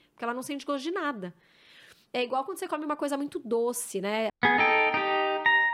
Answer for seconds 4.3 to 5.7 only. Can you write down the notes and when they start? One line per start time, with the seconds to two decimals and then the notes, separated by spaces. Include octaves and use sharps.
4.43 B3 G#4
4.58 D#4 A4 G5
4.94 D#4 G4
5.46 A#5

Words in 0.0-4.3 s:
Porque ela não sente gosto de nada. É igual quando você come uma coisa muito doce, né?